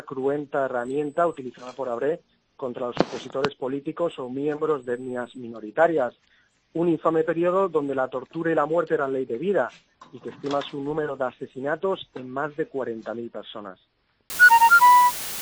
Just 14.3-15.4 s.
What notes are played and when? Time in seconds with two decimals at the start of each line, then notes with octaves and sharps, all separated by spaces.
14.40 F#6
14.50 A#5
14.60 A#5
14.70 F6
14.81 B5